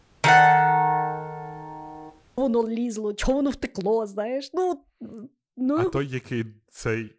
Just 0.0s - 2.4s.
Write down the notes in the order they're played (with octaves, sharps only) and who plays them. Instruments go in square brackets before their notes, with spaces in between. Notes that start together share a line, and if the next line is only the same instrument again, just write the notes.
[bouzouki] D#3 A4 F#5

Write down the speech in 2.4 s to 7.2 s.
воно лізло, чого воно втекло, знаєш. Ну, ну, А той, який цей